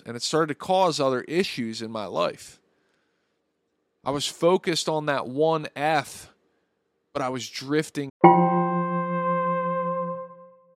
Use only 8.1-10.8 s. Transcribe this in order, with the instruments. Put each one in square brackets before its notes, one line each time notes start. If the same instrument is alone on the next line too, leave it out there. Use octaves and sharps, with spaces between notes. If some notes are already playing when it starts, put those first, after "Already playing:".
[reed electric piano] F3 [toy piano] F4 G5 C6 [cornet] C5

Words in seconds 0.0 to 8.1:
and it started to cause other issues in my life. I was focused on that one F, but I was drifting